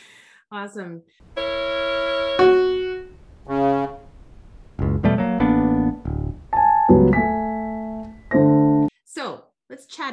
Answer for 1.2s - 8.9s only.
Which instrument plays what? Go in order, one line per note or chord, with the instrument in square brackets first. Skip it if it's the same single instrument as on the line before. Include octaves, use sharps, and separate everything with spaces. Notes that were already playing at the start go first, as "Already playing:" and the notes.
[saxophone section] E4 A#4 C#5
[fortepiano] F#4
[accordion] C#3
[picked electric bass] F#1 C#2
E2 B2 G3 A3
F#3 A#3
A1 A#3 B3 D4
D1
[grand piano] G#5 A5
C#2 F#3 G3 B3
A3 G#5 B6
D3 A3 C5 A#6